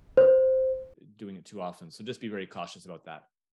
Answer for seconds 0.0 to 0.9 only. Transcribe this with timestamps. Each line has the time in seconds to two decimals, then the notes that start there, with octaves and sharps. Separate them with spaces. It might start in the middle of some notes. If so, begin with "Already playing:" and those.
0.17 C5